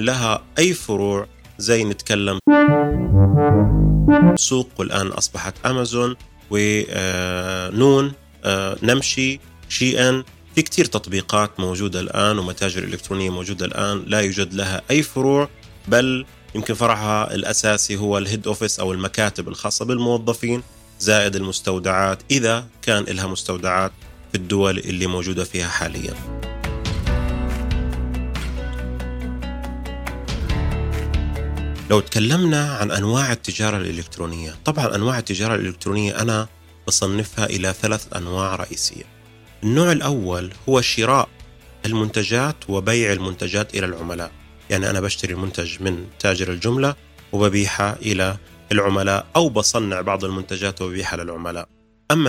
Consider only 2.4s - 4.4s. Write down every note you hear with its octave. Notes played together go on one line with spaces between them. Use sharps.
D4
D3
B1
G2
D3
G#2
G#1
D4
F3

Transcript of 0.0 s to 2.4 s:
لها أي فروع زي نتكلم